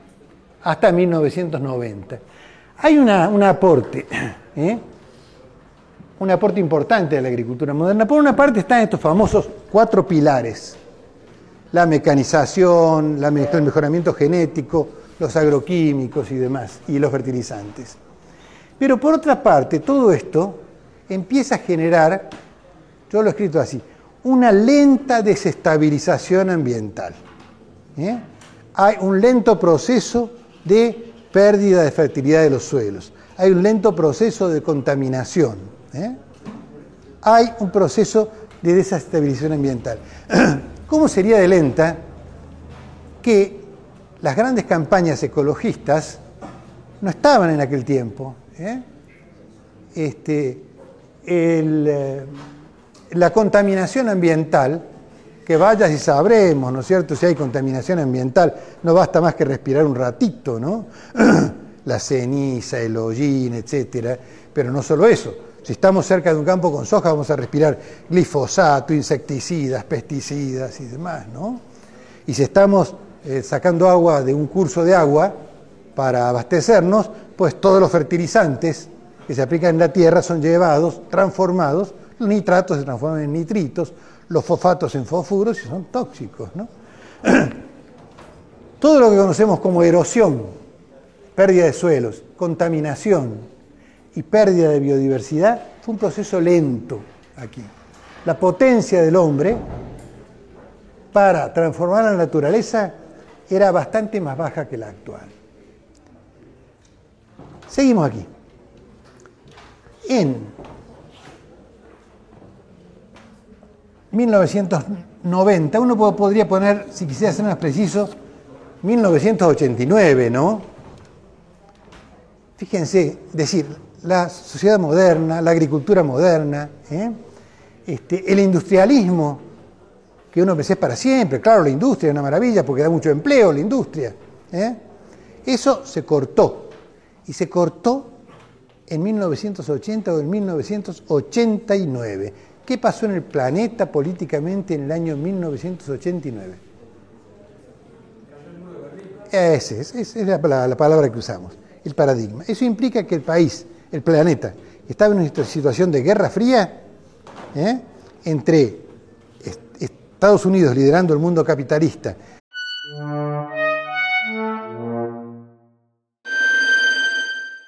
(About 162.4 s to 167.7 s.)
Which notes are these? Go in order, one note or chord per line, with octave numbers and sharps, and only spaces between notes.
F#6
D3
D#5
F#5
A3
A#2
G6